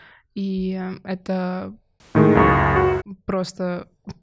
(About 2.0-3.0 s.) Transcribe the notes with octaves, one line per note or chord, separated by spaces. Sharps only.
A2 D#3 G#3
C#2 F#2 C#6
F#4